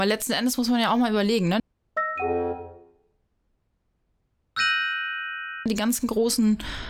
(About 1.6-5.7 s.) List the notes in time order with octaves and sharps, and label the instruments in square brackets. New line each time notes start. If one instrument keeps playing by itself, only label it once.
[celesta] D#5 E6 A#6
[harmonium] F2 [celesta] G#4 F#5 D#7
[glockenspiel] E6 F#6 G6 A#6 D#7 F#7